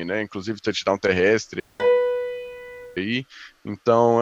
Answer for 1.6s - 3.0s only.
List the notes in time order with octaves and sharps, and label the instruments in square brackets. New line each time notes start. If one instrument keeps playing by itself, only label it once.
[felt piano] B4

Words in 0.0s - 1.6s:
né? Inclusive touchdown terrestre